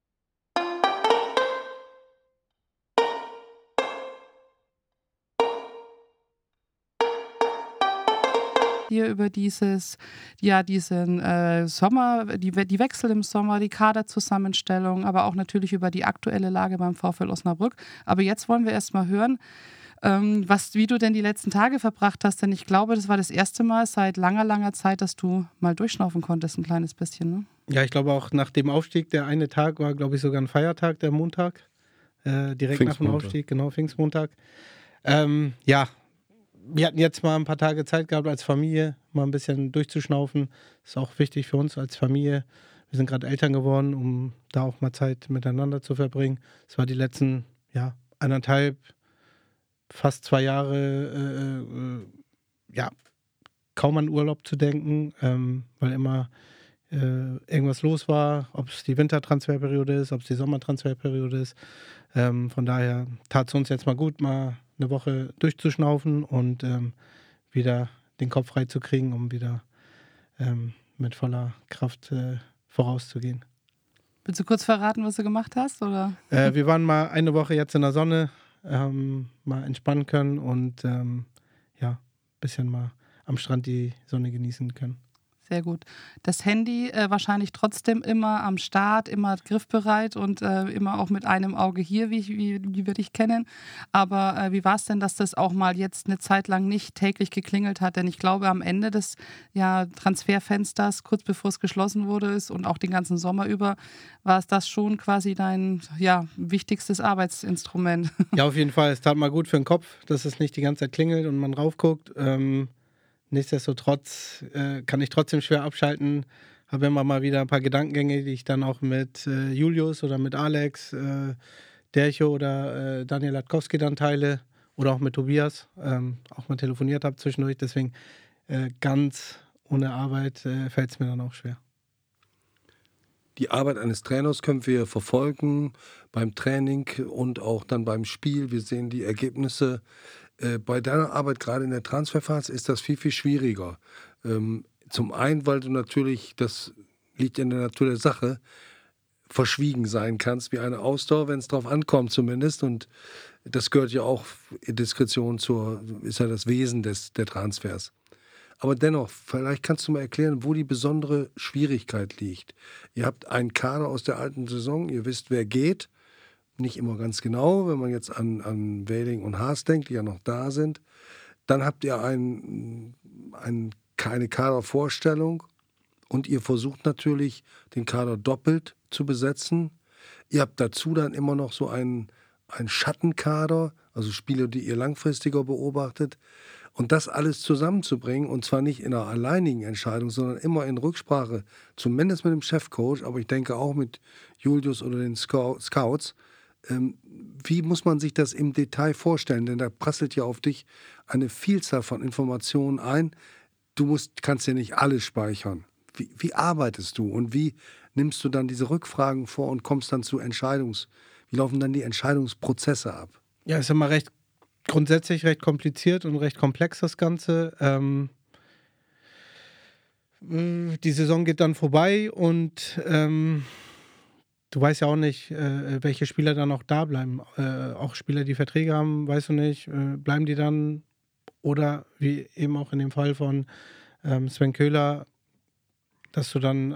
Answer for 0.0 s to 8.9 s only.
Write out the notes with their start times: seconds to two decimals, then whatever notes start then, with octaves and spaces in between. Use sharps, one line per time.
0.56 F4
0.84 G4
1.04 A4
1.10 A#4
1.37 C5
2.98 A#4
3.78 C5
5.40 A#4
7.01 A#4
7.41 A#4
7.81 G4
8.08 A4
8.24 C5
8.34 A#4
8.56 C5
8.62 A#4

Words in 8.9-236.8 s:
dir über dieses, ja, diesen äh, Sommer, die, die Wechsel im Sommer, die Kaderzusammenstellung, aber auch natürlich über die aktuelle Lage beim VfL Osnabrück. Aber jetzt wollen wir erst mal hören, ähm, was, wie du denn die letzten Tage verbracht hast, denn ich glaube, das war das erste Mal seit langer, langer Zeit, dass du mal durchschnaufen konntest, ein kleines bisschen. Ne? Ja, ich glaube auch nach dem Aufstieg, der eine Tag war, glaube ich, sogar ein Feiertag, der Montag. Äh, direkt nach dem Aufstieg, genau, Pfingstmontag. Ähm, ja, wir hatten jetzt mal ein paar Tage Zeit gehabt als Familie, mal ein bisschen durchzuschnaufen. Ist auch wichtig für uns als Familie. Wir sind gerade Eltern geworden, um da auch mal Zeit miteinander zu verbringen. Es war die letzten, ja, eineinhalb, fast zwei Jahre, äh, äh, ja, kaum an Urlaub zu denken, ähm, weil immer äh, irgendwas los war, ob es die Wintertransferperiode ist, ob es die Sommertransferperiode ist. Ähm, von daher tat es uns jetzt mal gut, mal eine Woche durchzuschnaufen und ähm, wieder den Kopf frei zu kriegen, um wieder ähm, mit voller Kraft äh, vorauszugehen. Willst du kurz verraten, was du gemacht hast? Oder? Äh, wir waren mal eine Woche jetzt in der Sonne, ähm, mal entspannen können und ähm, ja, ein bisschen mal am Strand die Sonne genießen können. Sehr gut. Das Handy äh, wahrscheinlich trotzdem immer am Start, immer griffbereit und äh, immer auch mit einem Auge hier, wie, wie, wie wir dich kennen. Aber äh, wie war es denn, dass das auch mal jetzt eine Zeit lang nicht täglich geklingelt hat? Denn ich glaube, am Ende des ja, Transferfensters, kurz bevor es geschlossen wurde ist und auch den ganzen Sommer über, war es das schon quasi dein ja, wichtigstes Arbeitsinstrument. Ja, auf jeden Fall. Es tat mal gut für den Kopf, dass es nicht die ganze Zeit klingelt und man raufguckt. Ähm Nichtsdestotrotz äh, kann ich trotzdem schwer abschalten. Habe immer mal wieder ein paar Gedankengänge, die ich dann auch mit äh, Julius oder mit Alex, äh, Dercho oder äh, Daniel Latkowski dann teile. Oder auch mit Tobias. Ähm, auch mal telefoniert habe zwischendurch. Deswegen äh, ganz ohne Arbeit äh, fällt es mir dann auch schwer. Die Arbeit eines Trainers können wir verfolgen beim Training und auch dann beim Spiel. Wir sehen die Ergebnisse äh, bei deiner Arbeit gerade in der Transferphase ist das viel, viel schwieriger. Ähm, zum einen, weil du natürlich, das liegt in der Natur der Sache, verschwiegen sein kannst, wie eine Ausdauer, wenn es drauf ankommt zumindest. Und das gehört ja auch in Diskretion zur, ist ja das Wesen des, der Transfers. Aber dennoch, vielleicht kannst du mal erklären, wo die besondere Schwierigkeit liegt. Ihr habt einen Kader aus der alten Saison, ihr wisst, wer geht nicht immer ganz genau, wenn man jetzt an, an Weding und Haas denkt, die ja noch da sind. Dann habt ihr ein, ein, keine Kadervorstellung und ihr versucht natürlich, den Kader doppelt zu besetzen. Ihr habt dazu dann immer noch so einen, einen Schattenkader, also Spiele, die ihr langfristiger beobachtet. Und das alles zusammenzubringen, und zwar nicht in einer alleinigen Entscheidung, sondern immer in Rücksprache, zumindest mit dem Chefcoach, aber ich denke auch mit Julius oder den Scouts, wie muss man sich das im Detail vorstellen? Denn da prasselt ja auf dich eine Vielzahl von Informationen ein. Du musst, kannst ja nicht alles speichern. Wie, wie arbeitest du und wie nimmst du dann diese Rückfragen vor und kommst dann zu Entscheidungs... Wie laufen dann die Entscheidungsprozesse ab? Ja, ist immer recht grundsätzlich recht kompliziert und recht komplex das Ganze. Ähm, äh, die Saison geht dann vorbei und ähm, du weißt ja auch nicht, äh, welche Spieler dann auch da bleiben. Äh, auch Spieler, die Verträge haben, weißt du nicht, äh, bleiben die dann oder wie eben auch in dem Fall von ähm, Sven Köhler, dass du dann äh,